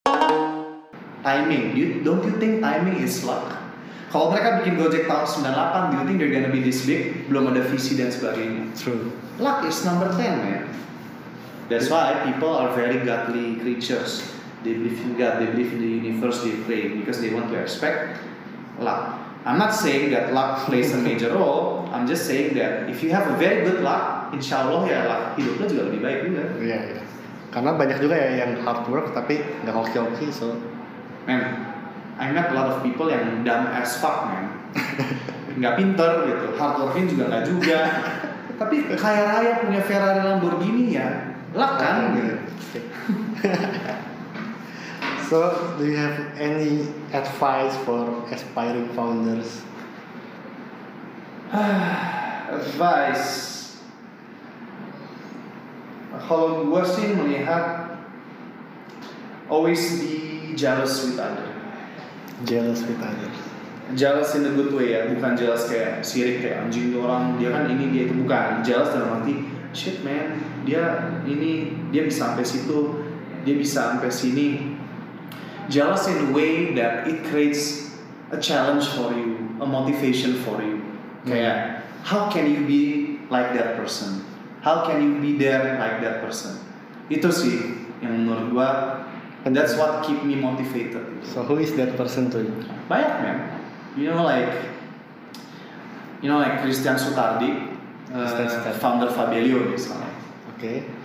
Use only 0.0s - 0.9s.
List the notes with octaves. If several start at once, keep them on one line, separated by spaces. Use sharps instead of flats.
C#4
D3
D#4
D#3